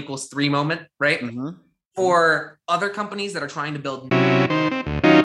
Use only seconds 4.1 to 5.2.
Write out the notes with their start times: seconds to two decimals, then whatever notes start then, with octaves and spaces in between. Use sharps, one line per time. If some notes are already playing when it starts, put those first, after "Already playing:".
4.11 C3 F#3 C#4 E4
4.50 D#3 C5
4.71 C4
4.86 D2
5.04 D#3 F#3 C#4 D#4 F4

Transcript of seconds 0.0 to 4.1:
equals three moment, right? Mm-hmm for other companies that are trying to build